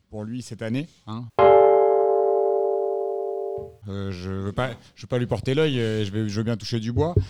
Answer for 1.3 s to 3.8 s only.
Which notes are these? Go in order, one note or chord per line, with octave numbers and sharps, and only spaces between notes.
G4 A4 D5 F5 G#5 C6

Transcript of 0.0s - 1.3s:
pour lui cette année. hein.